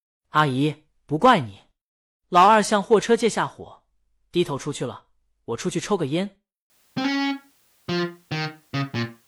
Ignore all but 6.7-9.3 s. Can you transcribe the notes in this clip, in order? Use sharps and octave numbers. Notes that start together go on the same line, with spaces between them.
C4
C#4
F3
D#3
C#3
A#2